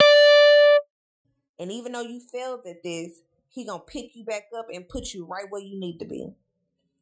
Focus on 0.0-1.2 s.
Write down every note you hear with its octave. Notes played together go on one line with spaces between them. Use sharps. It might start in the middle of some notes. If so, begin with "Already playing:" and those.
D5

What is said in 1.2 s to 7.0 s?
and even though you failed at this he gonna pick you back up and put you right where you need to be.